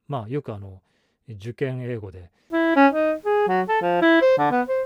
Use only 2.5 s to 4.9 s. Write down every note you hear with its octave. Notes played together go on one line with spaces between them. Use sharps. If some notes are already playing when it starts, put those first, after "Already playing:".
E4
C#4
D#4
G#4
F#3
A4
F3
E4
C5
D3
B3
C5